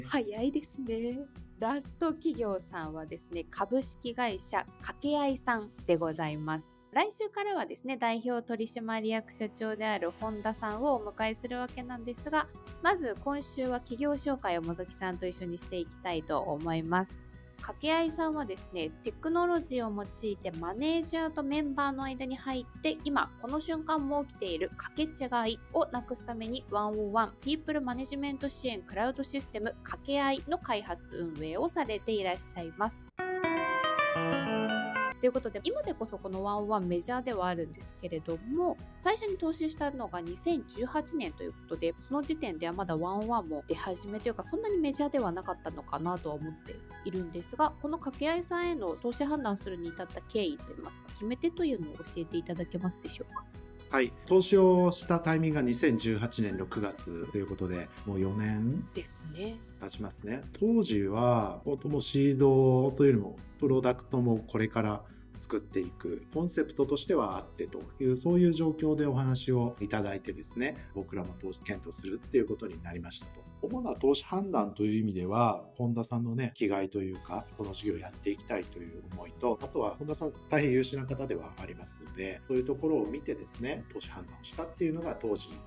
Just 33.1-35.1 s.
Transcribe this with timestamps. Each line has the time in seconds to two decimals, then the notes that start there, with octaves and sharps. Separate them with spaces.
33.19 F#4
33.44 E4
33.57 C5
33.84 D#5
33.99 D5
34.16 E3
34.32 C#4
34.46 A3
34.69 F#5
34.96 C5